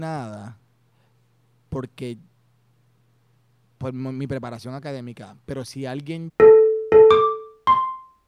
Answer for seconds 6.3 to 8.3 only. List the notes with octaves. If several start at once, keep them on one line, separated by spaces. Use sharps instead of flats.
A4
A4
D6
C6